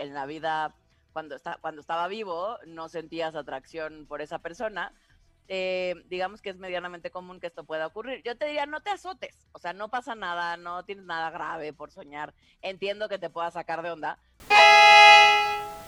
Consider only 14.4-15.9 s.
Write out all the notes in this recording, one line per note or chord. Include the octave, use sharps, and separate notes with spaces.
G#4 E5